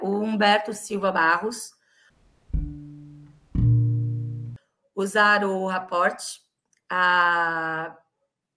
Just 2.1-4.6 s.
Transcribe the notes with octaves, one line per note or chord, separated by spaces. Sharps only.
D3
A#2 D3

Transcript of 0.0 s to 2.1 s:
o Humberto Silva Barros,